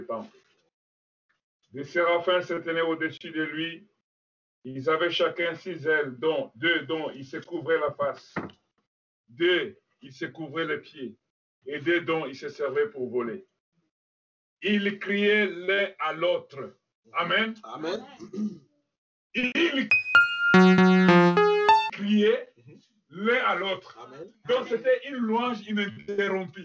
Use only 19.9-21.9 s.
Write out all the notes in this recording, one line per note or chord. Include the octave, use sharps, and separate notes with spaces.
D#7
F6
F#3
F#3
F3
G#4
A5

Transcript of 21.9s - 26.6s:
criaient l'un à l'autre. Amen. Donc c'était une louange ininterrompue.